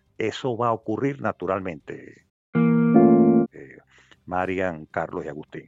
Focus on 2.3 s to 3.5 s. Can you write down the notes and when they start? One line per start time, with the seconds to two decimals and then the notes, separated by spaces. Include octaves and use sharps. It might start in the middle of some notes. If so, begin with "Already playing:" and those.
2.55 E3 A#3
2.94 A3 C#4 F4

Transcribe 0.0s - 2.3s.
eso va a ocurrir naturalmente.